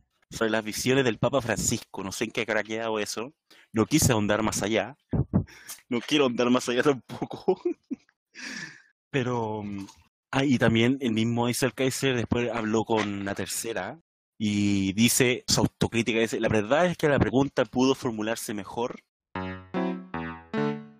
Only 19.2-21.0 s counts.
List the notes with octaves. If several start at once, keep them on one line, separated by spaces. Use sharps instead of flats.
F#2
F#3 C4 E4
E2
D3 A3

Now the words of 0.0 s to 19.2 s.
sobre las visiones del Papa Francisco. No sé en qué habrá quedado eso. No quise ahondar más allá. No quiero ahondar más allá tampoco. Pero. mm, Ah, también el mismo Axel Kaiser después habló con la tercera y dice, su autocrítica dice, la verdad es que la pregunta pudo formularse mejor.